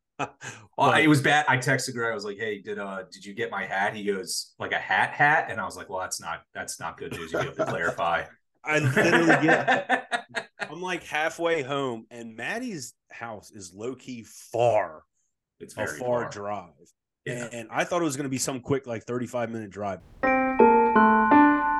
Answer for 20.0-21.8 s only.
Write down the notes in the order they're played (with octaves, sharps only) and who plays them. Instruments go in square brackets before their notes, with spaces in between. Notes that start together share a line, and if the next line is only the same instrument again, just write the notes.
[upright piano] C4 [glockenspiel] A#6 D7
[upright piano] A#3 [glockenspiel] A5
[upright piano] A3 [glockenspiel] C6 F#6
[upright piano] D4 [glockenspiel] A5